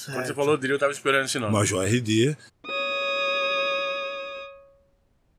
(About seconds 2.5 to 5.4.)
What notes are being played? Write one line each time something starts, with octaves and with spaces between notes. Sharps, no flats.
C#5 D#6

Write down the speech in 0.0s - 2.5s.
Quando você falou drill, eu tava esperando esse nome. Major RD,